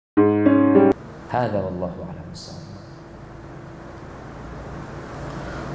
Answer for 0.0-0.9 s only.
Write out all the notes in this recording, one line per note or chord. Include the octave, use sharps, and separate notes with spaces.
G#2
C#4
G3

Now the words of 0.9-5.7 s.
Hadza wallahu a'lam